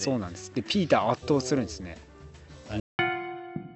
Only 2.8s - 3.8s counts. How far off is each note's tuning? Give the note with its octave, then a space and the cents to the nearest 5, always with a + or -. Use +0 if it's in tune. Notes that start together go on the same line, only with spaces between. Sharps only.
F4 +0 F#5 +0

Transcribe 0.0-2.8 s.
そうなんです。でピーター圧倒するんですね、はい。